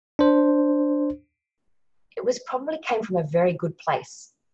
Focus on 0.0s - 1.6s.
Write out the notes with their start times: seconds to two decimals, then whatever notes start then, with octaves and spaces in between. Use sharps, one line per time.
0.19 D4 C5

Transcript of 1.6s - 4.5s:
it was probably came from a very good place.